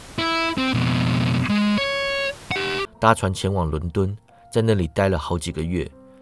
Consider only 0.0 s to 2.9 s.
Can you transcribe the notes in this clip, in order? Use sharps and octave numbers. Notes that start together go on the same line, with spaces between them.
E4
C4
F2 B2
G#3
C#5
G4 F#5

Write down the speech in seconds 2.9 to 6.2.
搭船前往伦敦，在那里待了好几个月。